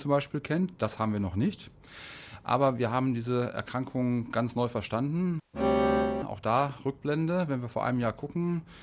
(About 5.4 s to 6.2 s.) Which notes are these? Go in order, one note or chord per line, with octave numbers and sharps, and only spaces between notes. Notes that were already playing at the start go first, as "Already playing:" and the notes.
D2 C3 G3 C#5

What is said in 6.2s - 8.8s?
Auch da Rückblende. Wenn wir vor einem Jahr gucken,